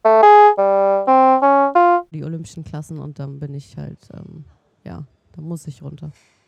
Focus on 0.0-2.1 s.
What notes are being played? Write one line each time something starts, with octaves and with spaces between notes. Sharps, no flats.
A3
G#4
G3
C4
C#4
F4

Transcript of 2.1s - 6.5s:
die olympischen Klassen und dann bin ich halt, ähm, ja, da muss ich runter.